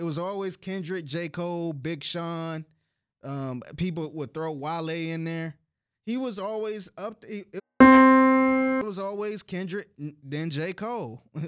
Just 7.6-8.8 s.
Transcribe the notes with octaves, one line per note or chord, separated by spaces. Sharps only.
C4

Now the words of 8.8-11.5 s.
was always Kendrick, then J Cole,